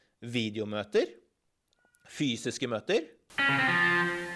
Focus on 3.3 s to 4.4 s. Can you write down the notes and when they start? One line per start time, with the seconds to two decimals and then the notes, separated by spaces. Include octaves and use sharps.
3.39 C#4
3.49 C#3
3.58 C4
3.68 F3